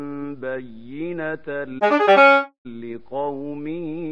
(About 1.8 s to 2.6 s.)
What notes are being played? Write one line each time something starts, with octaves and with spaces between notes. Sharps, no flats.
G#3
D4
G#4
G3
C#4